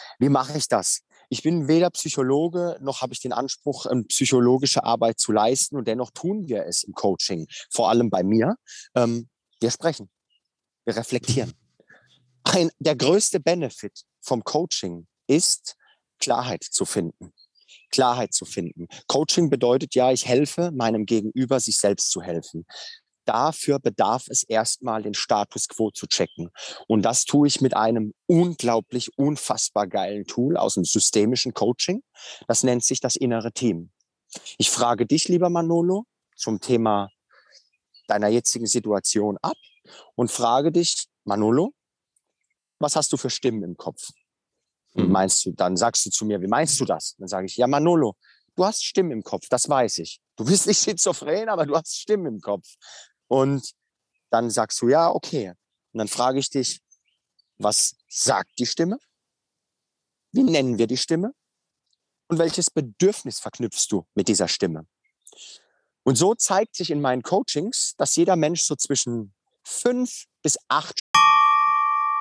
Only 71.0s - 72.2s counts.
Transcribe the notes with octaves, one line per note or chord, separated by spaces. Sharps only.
A5 C#6 D6 A#6 D7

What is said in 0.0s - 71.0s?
wie mache ich das? Ich bin weder Psychologe noch habe ich den Anspruch, ähm, psychologische Arbeit zu leisten und dennoch tun wir es im Coaching, vor allem bei mir. Ähm, wir sprechen, wir reflektieren. Ein, der größte Benefit vom Coaching ist, Klarheit zu finden. Klarheit zu finden. Coaching bedeutet ja, ich helfe meinem Gegenüber, sich selbst zu helfen. Dafür bedarf es erstmal den Status quo zu checken. Und das tue ich mit einem unglaublich, unfassbar geilen Tool aus dem systemischen Coaching. Das nennt sich das innere Team. Ich frage dich, lieber Manolo, zum Thema deiner jetzigen Situation ab und frage dich, Manolo, was hast du für Stimmen im Kopf? Mhm. meinst du? Dann sagst du zu mir, wie meinst du das? Dann sage ich, ja, Manolo, du hast Stimmen im Kopf, das weiß ich. Du bist nicht schizophren, aber du hast Stimmen im Kopf. Und dann sagst du, ja, okay. Und dann frage ich dich, was sagt die Stimme? Wie nennen wir die Stimme? Und welches Bedürfnis verknüpfst du mit dieser Stimme? Und so zeigt sich in meinen Coachings, dass jeder Mensch so zwischen fünf bis acht